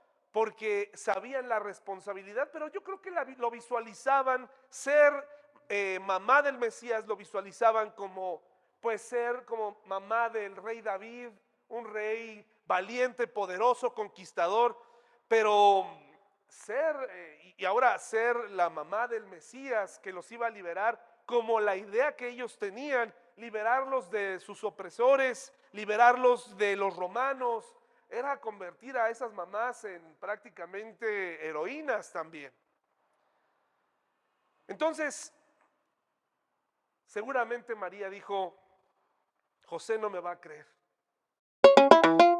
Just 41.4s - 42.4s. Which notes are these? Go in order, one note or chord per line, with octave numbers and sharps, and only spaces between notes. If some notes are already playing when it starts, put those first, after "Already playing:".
C#5
C#4
E4
E3
F4